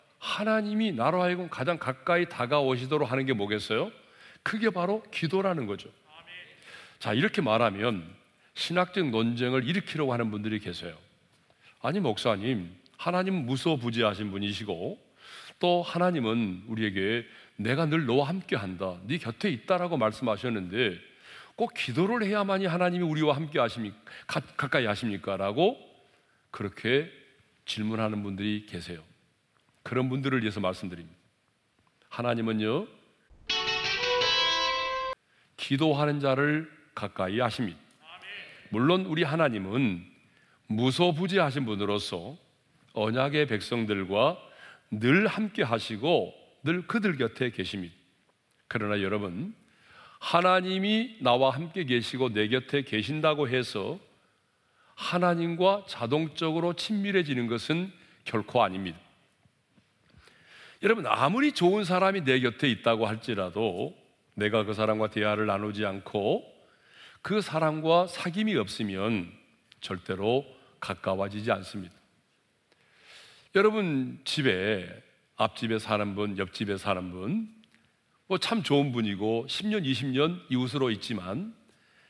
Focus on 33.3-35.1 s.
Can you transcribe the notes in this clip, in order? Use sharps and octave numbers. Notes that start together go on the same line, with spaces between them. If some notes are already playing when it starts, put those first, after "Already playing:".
F#4 A4
F#4
G4
B4
F#4
E4 A4 C5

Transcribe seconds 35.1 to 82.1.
기도하는 자를 가까이 하십니다. 물론 우리 하나님은 무소부지하신 분으로서 언약의 백성들과 늘 함께 하시고 늘 그들 곁에 계십니다. 그러나 여러분, 하나님이 나와 함께 계시고 내 곁에 계신다고 해서 하나님과 자동적으로 친밀해지는 것은 결코 아닙니다. 여러분, 아무리 좋은 사람이 내 곁에 있다고 할지라도 내가 그 사람과 대화를 나누지 않고 그 사람과 사귐이 없으면 절대로 가까워지지 않습니다. 여러분 집에 앞집에 사는 분, 옆집에 사는 분, 뭐 참 좋은 분이고 10년, 20년 이웃으로 있지만